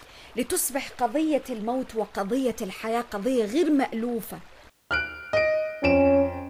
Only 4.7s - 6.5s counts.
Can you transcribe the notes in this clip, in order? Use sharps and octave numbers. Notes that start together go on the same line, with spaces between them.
F6 F#6 D7
D#5 D7
F2 C#4 D7 E7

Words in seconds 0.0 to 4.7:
لتصبح قضية الموت وقضية الحياة قضية غير مألوفة